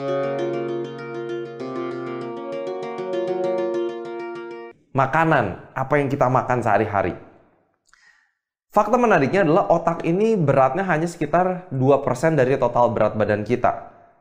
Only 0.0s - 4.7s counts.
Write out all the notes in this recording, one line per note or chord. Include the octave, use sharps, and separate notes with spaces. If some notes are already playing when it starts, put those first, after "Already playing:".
Already playing: C#3
F#4
A#3
F4
A#3
F4
F4
A#4
F4
F4
F4
C3
F4
C3
A#3
A#3
C#4
A#3
F#4
A#3
F#3
F4
F#3
A#3
F4
F4
F4
A#3
A#4
A#3
A#4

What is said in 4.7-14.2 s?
Makanan, apa yang kita makan sehari-hari. Fakta menariknya adalah otak ini beratnya hanya sekitar 2% dari total berat badan kita.